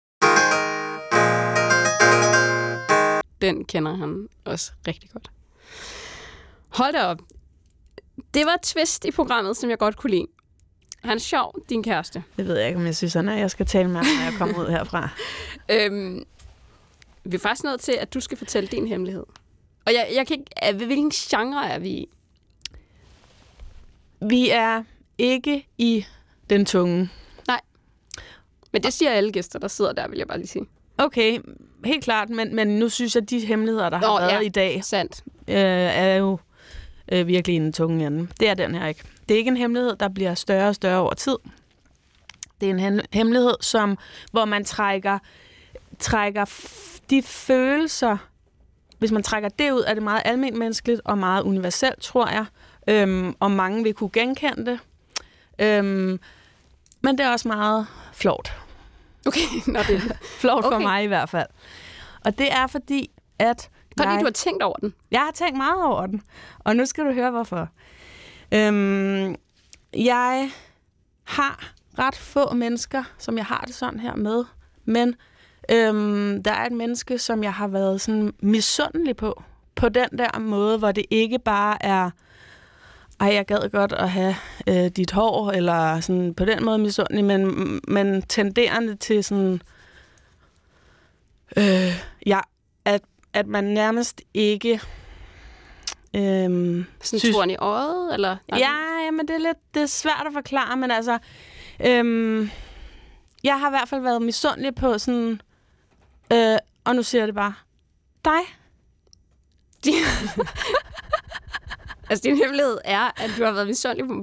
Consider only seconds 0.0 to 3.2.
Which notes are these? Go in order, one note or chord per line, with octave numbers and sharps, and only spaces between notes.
D#3 G#3 F4 A#4
G#4 C5
A#4 D#5
A#2 F3 G#3
A#4 D#5
C5 F5
D#5 G#5
A#2 G#3 C5 F5
A#4 D#5
D#5 G#5
C5 F5
D#3 G#3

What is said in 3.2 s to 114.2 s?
den kender han også rigtig godt. Hold da op. Det var et twist i programmet, som jeg godt kunne lide. Han er sjov, din kæreste. Det ved jeg ikke, om jeg synes, han er. Jeg skal tale med ham, når jeg kommer ud herfra. Øhm, vi er faktisk nødt til, at du skal fortælle din hemmelighed. Og jeg, jeg kan ikke... Hvilken genre er vi i? Vi er ikke i den tunge. Men det siger alle gæster, der sidder der, vil jeg bare lige sige. Okay, helt klart, men, men nu synes jeg, at de hemmeligheder, der har Nå, været ja. i dag, Sandt. øh, er jo øh, virkelig i den tunge ende. Det er den her ikke. Det er ikke en hemmelighed, der bliver større og større over tid. Det er en hem- hemmelighed, som, hvor man trækker, trækker de følelser, hvis man trækker det ud, er det meget almindeligt og meget universelt, tror jeg. Øhm, og mange vil kunne genkende det. Øhm, Men det er også meget flot. Okay, nå det. Flot okay. for Okay. mig i hvert fald. Og det er fordi, at Fordi jeg, du har tænkt over den. jeg har tænkt meget over den. Og nu skal du høre, hvorfor. Øhm, jeg har ret få mennesker, som jeg har det sådan her med. Men øhm, der er et menneske, som jeg har været sådan misundelig på. På den der måde, hvor det ikke bare er ej, jeg gad godt at have øh, dit hår, eller sådan på den måde misundelig, men, men tenderende til sådan, øh, ja, at, at man nærmest ikke øhm, Sådan synes... torn i øjet, eller? Ja, ja, men det er lidt det er svært at forklare, men altså, øhm, jeg har i hvert fald været misundelig på sådan, øh, og nu siger jeg det bare, dig. Altså, din hemmelighed er, at du har været misundelig på mig.